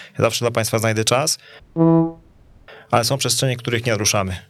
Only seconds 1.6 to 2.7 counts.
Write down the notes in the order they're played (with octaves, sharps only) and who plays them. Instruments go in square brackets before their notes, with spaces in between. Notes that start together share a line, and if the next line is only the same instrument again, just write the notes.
[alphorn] E3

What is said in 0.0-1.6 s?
Ja zawsze dla Państwa znajdę czas,